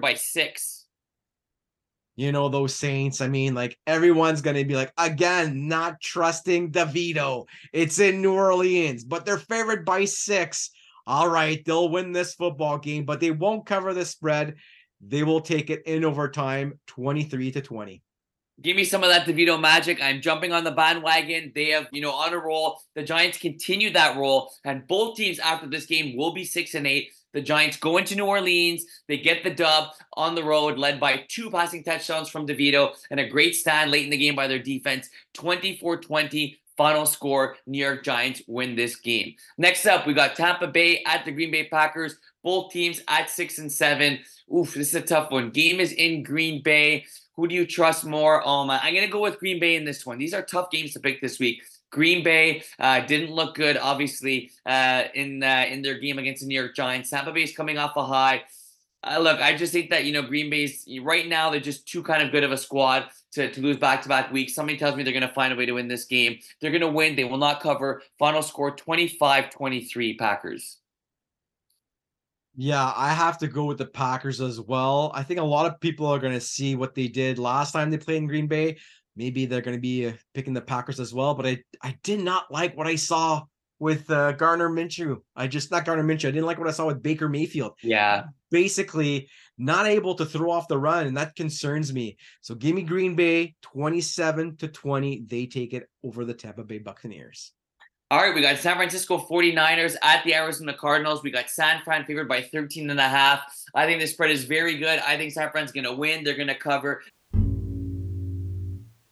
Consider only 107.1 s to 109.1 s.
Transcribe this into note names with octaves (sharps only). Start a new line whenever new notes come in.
A1 F#2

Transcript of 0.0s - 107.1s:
by six. You know, those Saints, I mean, like everyone's to be like, again, not trusting DeVito. It's in New Orleans, but they're favored by six. All right, they'll win this football game, but they won't cover the spread. They will take it in overtime 23 to 20. Give me some of that DeVito magic. I'm jumping on the bandwagon. They have, you know, on a roll. The Giants continue that roll, and both teams after this game will be six and eight. The Giants go into New Orleans. They get the dub on the road, led by two passing touchdowns from DeVito and a great stand late in the game by their defense. 24 20. Final score New York Giants win this game. Next up, we got Tampa Bay at the Green Bay Packers. Both teams at six and seven. Oof, this is a tough one. Game is in Green Bay. Who do you trust more? Um, I'm going to go with Green Bay in this one. These are tough games to pick this week. Green Bay uh, didn't look good, obviously, uh, in uh, in their game against the New York Giants. Tampa Bay is coming off a high. Uh, look, I just think that you know Green Bay's right now they're just too kind of good of a squad to, to lose back to back weeks. Somebody tells me they're going to find a way to win this game. They're going to win. They will not cover. Final score 25-23 Packers. Yeah, I have to go with the Packers as well. I think a lot of people are going to see what they did last time they played in Green Bay. Maybe they're going to be uh, picking the Packers as well, but I I did not like what I saw with uh, Gardner Minshew. I just not Gardner Minshew. I didn't like what I saw with Baker Mayfield. Yeah, basically not able to throw off the run, and that concerns me. So give me Green Bay, twenty-seven to twenty. They take it over the Tampa Bay Buccaneers. All right, we got San Francisco 49ers at the Arizona Cardinals. We got San Fran favored by 13 and a half. I think the spread is very good. I think San Fran's going to win. They're going to cover,